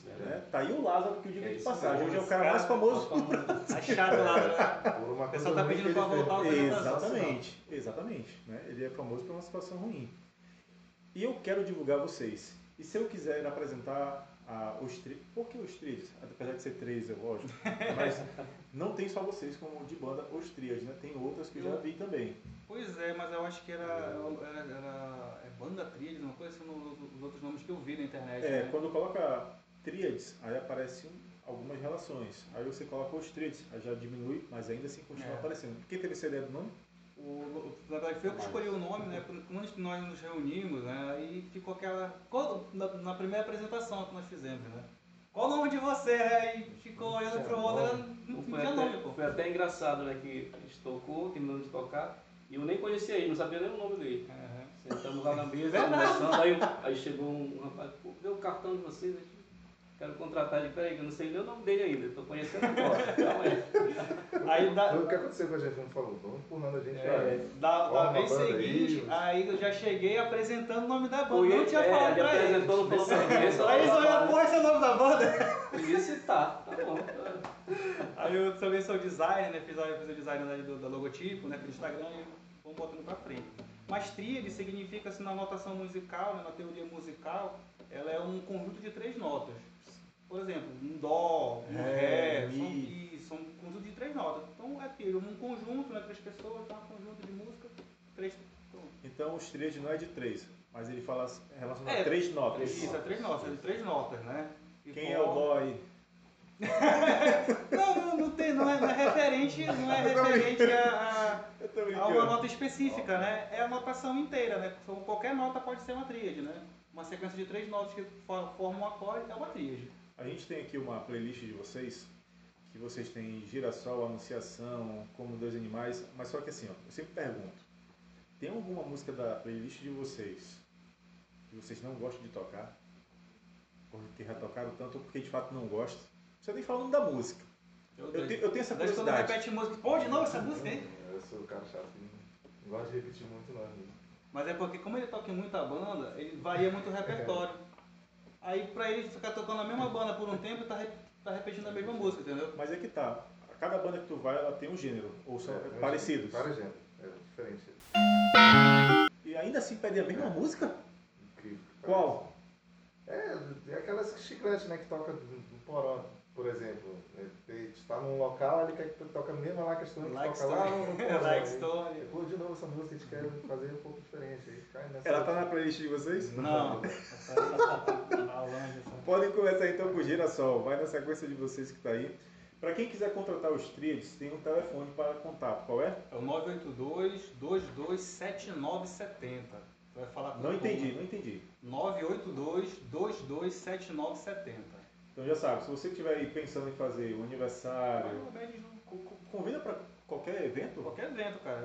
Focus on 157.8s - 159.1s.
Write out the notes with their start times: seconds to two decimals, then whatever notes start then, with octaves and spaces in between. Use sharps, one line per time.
157.95 G#3 F5 F7
158.35 A3 B4 A#5 E6 F#6 C7
158.53 C#3 G#4
158.89 D#4 G4 F6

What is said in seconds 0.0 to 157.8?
É. Né? Tá aí o Lázaro, que eu digo É de passagem. Hoje é o cara mais famoso. Tá chato lá, né? Por uma O pessoal coisa tá pedindo fez. voltar ao Exatamente, exatamente. Né? Ele é famoso por uma situação ruim. E eu quero divulgar vocês. E se eu quiser apresentar a, os trilhos, por que os trilhos? Apesar de ser três, é lógico. Mas não tem só vocês como de banda os trilhos, né? Tem outras que eu já vi também. Pois é, mas eu acho que era, era, era- é banda tríade, uma coisa assim, os outros nomes que eu vi na internet. É, né? quando coloca tríades, aí aparecem algumas relações. Aí você coloca os tríades, aí já diminui, mas ainda assim continua É. aparecendo. Quem teve essa ideia do nome? O, na verdade, foi eu que escolhi o nome, né? Quando nós nos reunimos, né? Aí ficou aquela. qual- na, na primeira apresentação que nós fizemos, né? Qual o nome de você? né? Aí ficou olhando pro outro, não tinha nome, pô. foi até engraçado, né? Que a gente tocou, terminamos de tocar, e eu nem conhecia ele, não sabia nem o nome dele. Aham. Sentamos lá na mesa, conversando, aí, aí chegou um rapaz, pô, deu o cartão de vocês, quero contratar ele, peraí, que eu não sei nem o nome dele ainda, tô conhecendo agora, calma aí. Aí Foi o que aconteceu com a gente, como falou, vamos empurrando a gente é, da, da vez seguinte, aí. aí eu já cheguei apresentando o nome da banda. O não tinha é, falado ele pra eles. apresentou, não falou pra eles, Aí eles só- olharam, porra, esse é o nome da banda? Podia citar, tá bom. Aí eu também sou designer, né? Fiz, fiz o design da, do, da logotipo, né? Pelo Instagram e vamos botando pra frente. Mas tríade significa, assim, na notação musical, né? na teoria musical, ela é um conjunto de três notas. Por exemplo, um dó, um Ré, ré, mi. são, um conjunto de três notas. Então é tríade, um conjunto, né? Três pessoas, então é um conjunto de música, três... Então os tríade não é de três, mas ele fala relacionado É, a três notas. Isso, é três notas, é de três notas, né? E Quem é o dó aí? Não, não, não, tem, não, é, não é referente, não é referente a, a, a uma nota específica, né? É a notação inteira, né? Então, qualquer nota pode ser uma tríade, né? Uma sequência de três notas que for- formam um acorde é uma tríade. A gente tem aqui uma playlist de vocês, que vocês têm Girassol, Anunciação, Como Dois Animais, mas só que assim, ó, eu sempre pergunto, tem alguma música da playlist de vocês que vocês não gostam de tocar? Porque já tocaram tanto ou porque de fato não gostam? Não precisa nem falar o nome da música. Eu, te- eu tenho essa quando curiosidade. repete música, pô, de novo essa música aí? Eu sou o cara chato, não gosto de repetir muito não. né? Mas é porque como ele toca em muita banda, ele varia muito o repertório. Aí pra ele ficar tocando a mesma banda por um tempo, tá, tá repetindo a mesma música, entendeu? Mas é que tá. Cada banda que tu vai, ela tem um gênero, ou são É, parecidos. Vários gêneros, é diferente.